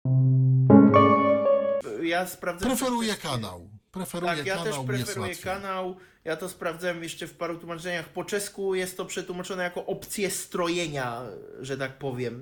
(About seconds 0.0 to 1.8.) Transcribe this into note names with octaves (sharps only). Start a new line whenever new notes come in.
C3
G#2 G#3 A3 C#4
D5 C#6
C#5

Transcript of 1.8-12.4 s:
Ja sprawdzę. Preferuję wszystkie- kanał. Preferuję Tak, ja kanał, też preferuję kanał. Ja to sprawdzałem jeszcze w paru tłumaczeniach. Po czesku jest to przetłumaczone jako opcję strojenia, że tak powiem.